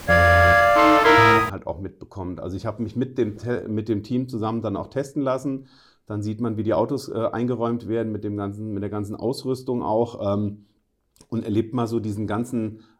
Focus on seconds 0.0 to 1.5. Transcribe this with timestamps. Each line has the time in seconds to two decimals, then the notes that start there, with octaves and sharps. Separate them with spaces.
0.09 F2 D5 F5 G#6
0.75 D#4 A4 C6
1.04 E4 A#4 F5 C6
1.17 A2 D#6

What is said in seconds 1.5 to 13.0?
halt auch mitbekommt. Also ich habe mich mit dem, mit dem Team zusammen dann auch testen lassen. Dann sieht man, wie die Autos äh, eingeräumt werden mit dem ganzen, mit der ganzen Ausrüstung auch ähm, und erlebt mal so diesen ganzen